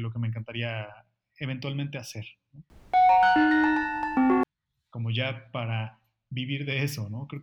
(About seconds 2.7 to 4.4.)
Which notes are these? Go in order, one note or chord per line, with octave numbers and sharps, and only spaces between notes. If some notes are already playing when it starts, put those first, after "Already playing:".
F#5
A#5
F#6
D#4
A#6
A5
A5
A5
C4
F#4